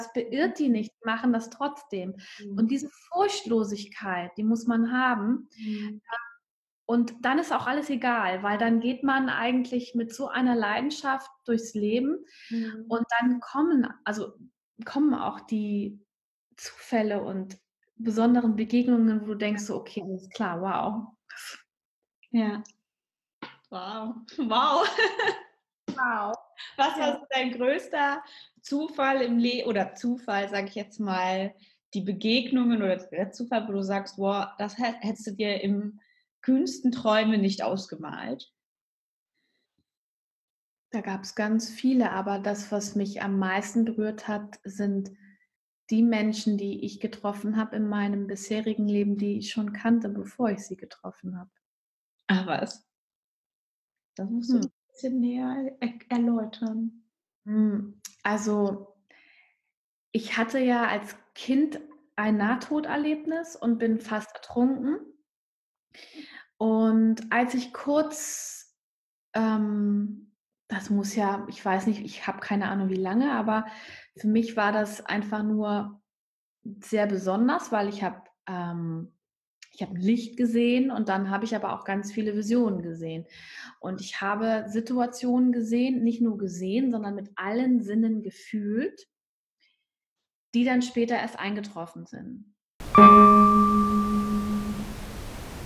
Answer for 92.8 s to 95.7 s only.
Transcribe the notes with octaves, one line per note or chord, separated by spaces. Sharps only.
G#3 D6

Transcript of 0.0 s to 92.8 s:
es beirrt die nicht, die machen das trotzdem. Mhm. Und diese Furchtlosigkeit, die muss man haben. Mhm. Und dann ist auch alles egal, weil dann geht man eigentlich mit so einer Leidenschaft durchs Leben mhm. und dann kommen, also kommen auch die Zufälle und besonderen Begegnungen, wo du denkst, so, okay, alles klar, wow, ja. Wow. Wow. Wow. Was war dein größter Zufall im Leben oder Zufall, sage ich jetzt mal, die Begegnungen oder der Zufall, wo du sagst, wow, das hättest du dir im kühnsten Träume nicht ausgemalt? Da gab es ganz viele, aber das, was mich am meisten berührt hat, sind die Menschen, die ich getroffen habe in meinem bisherigen Leben, die ich schon kannte, bevor ich sie getroffen habe. Ach was. Das musst du hm. Bisschen näher er erläutern. Hm. Also, ich hatte ja als Kind ein Nahtoderlebnis und bin fast ertrunken. Und als ich kurz ähm, das muss ja, ich weiß nicht, ich habe keine Ahnung wie lange, aber für mich war das einfach nur sehr besonders, weil ich habe ähm, ich habe Licht gesehen und dann habe ich aber auch ganz viele Visionen gesehen. Und ich habe Situationen gesehen, nicht nur gesehen, sondern mit allen Sinnen gefühlt, die dann später erst eingetroffen sind.